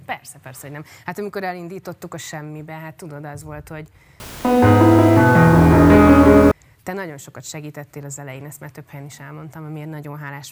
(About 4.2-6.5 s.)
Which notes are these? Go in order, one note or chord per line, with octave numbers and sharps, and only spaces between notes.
B3
G#2
E4
E4
B2
E2
E1
E1
G#3
C#4
G#3